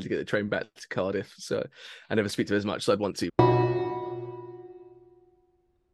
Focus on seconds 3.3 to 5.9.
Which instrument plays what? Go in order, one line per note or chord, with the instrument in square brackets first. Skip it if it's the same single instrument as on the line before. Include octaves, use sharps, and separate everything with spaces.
[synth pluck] B2 [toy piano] F4 [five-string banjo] F#4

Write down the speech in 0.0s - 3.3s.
to get the train back to Cardiff. So I never speak to him as much as I'd want to.